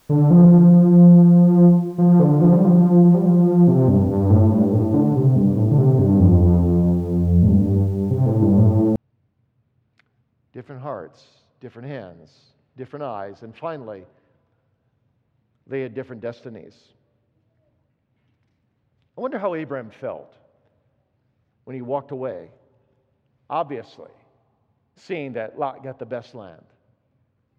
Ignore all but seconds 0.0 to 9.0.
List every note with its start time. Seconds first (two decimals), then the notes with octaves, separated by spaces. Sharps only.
0.09 D3
0.30 F3
0.51 F3
1.98 F3
2.20 D3
2.41 F3
2.53 G3
2.65 F3
3.05 F3
3.14 G3
3.25 F3
3.67 C3
3.88 G2
4.09 G2
4.30 A2
4.52 G2
4.73 A2
4.94 D3
5.15 C3
5.36 G2
5.57 A2
5.71 D3
5.78 C3
5.99 G2
6.20 F2
6.42 F2
6.62 F2
6.83 F2
7.42 A2
7.47 G2
8.10 C3
8.26 A2
8.42 G2
8.57 A2